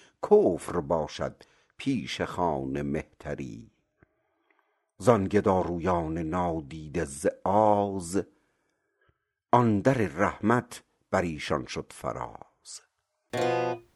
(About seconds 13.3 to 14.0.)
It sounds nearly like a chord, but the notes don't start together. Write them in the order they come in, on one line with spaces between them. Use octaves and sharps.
B2 F3 B3